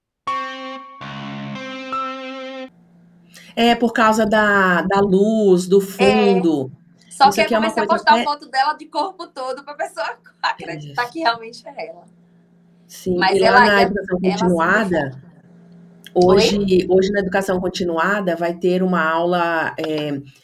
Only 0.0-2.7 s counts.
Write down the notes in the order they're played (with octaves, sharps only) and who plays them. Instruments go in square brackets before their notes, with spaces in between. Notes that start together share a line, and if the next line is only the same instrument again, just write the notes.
[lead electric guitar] C4 [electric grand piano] C#6
[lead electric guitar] C#2
C4
[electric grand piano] E6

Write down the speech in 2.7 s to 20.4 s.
É, por causa da, da luz, do fundo. Só Isso que eu comecei é a postar até... foto dela de corpo todo para a pessoa acreditar que realmente é ela. Sim, Mas ela, na educação continuada, hoje, hoje na educação continuada vai ter uma aula é,